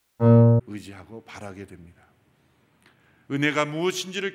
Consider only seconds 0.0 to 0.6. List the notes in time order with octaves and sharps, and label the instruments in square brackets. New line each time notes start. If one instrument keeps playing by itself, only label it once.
[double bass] A#2